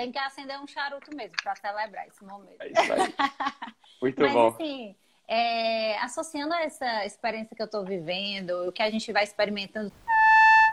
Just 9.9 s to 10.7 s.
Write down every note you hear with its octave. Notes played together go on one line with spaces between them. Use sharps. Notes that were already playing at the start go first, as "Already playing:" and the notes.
A5